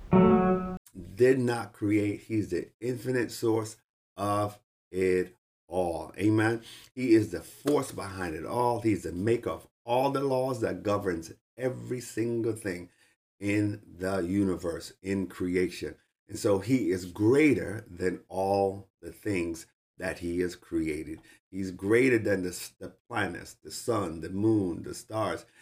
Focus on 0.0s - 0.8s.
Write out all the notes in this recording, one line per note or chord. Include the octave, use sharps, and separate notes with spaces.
F#3 A3
F#3